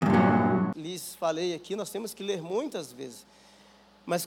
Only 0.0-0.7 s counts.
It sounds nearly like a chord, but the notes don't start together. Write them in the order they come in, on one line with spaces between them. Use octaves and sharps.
E2 G2 A#2 F#3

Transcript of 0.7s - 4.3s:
lhes falei aqui, nós temos que ler muitas vezes. Mas